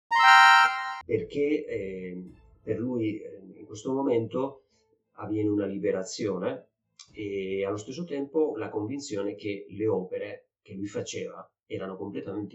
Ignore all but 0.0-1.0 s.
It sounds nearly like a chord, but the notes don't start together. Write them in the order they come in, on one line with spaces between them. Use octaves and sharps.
A#5 C6 E6 G5 F6